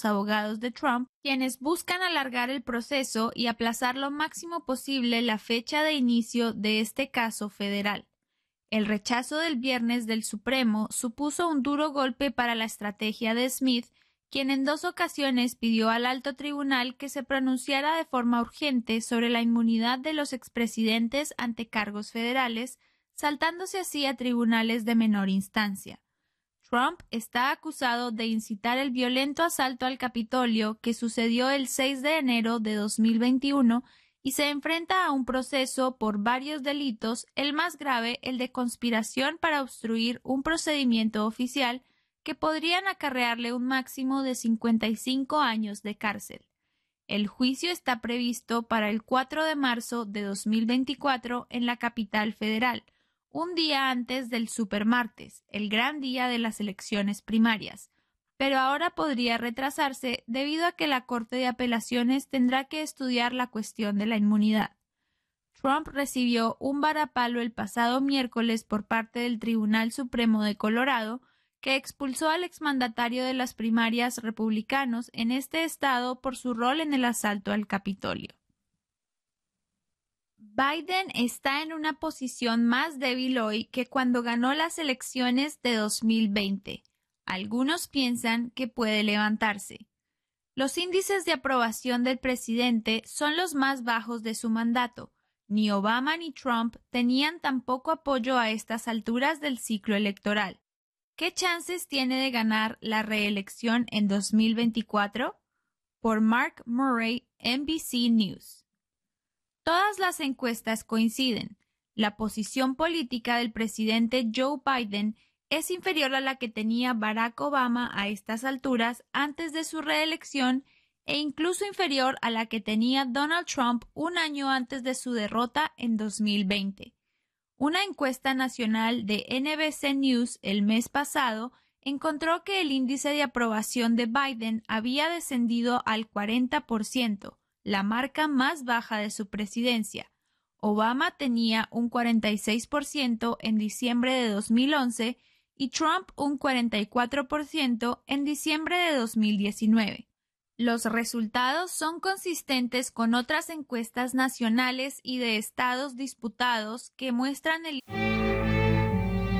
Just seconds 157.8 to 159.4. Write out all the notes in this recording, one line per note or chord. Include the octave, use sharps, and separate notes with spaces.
A1 A2 E3 G4
A4
A1 G2 F#3 G4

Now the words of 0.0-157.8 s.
abogados de Trump, quienes buscan alargar el proceso y aplazar lo máximo posible la fecha de inicio de este caso federal. El rechazo del viernes del Supremo supuso un duro golpe para la estrategia de Smith, quien en dos ocasiones pidió al alto tribunal que se pronunciara de forma urgente sobre la inmunidad de los expresidentes ante cargos federales, saltándose así a tribunales de menor instancia. Trump está acusado de incitar el violento asalto al Capitolio que sucedió el 6 de enero de 2021 y se enfrenta a un proceso por varios delitos, el más grave el de conspiración para obstruir un procedimiento oficial que podrían acarrearle un máximo de 55 años de cárcel. El juicio está previsto para el 4 de marzo de 2024 en la capital federal, un día antes del supermartes, el gran día de las elecciones primarias, pero ahora podría retrasarse debido a que la Corte de Apelaciones tendrá que estudiar la cuestión de la inmunidad. Trump recibió un varapalo el pasado miércoles por parte del Tribunal Supremo de Colorado, que expulsó al exmandatario de las primarias republicanos en este estado por su rol en el asalto al Capitolio. Biden está en una posición más débil hoy que cuando ganó las elecciones de 2020. Algunos piensan que puede levantarse. Los índices de aprobación del presidente son los más bajos de su mandato. Ni Obama ni Trump tenían tan poco apoyo a estas alturas del ciclo electoral. ¿Qué chances tiene de ganar la reelección en 2024? Por Mark Murray, NBC News. Todas las encuestas coinciden. La posición política del presidente Joe Biden es inferior a la que tenía Barack Obama a estas alturas antes de su reelección e incluso inferior a la que tenía Donald Trump un año antes de su derrota en 2020. Una encuesta nacional de NBC News el mes pasado encontró que el índice de aprobación de Biden había descendido al 40%, la marca más baja de su presidencia. Obama tenía un 46% en diciembre de 2011 y Trump un 44% en diciembre de 2019. Los resultados son consistentes con otras encuestas nacionales y de estados disputados que muestran el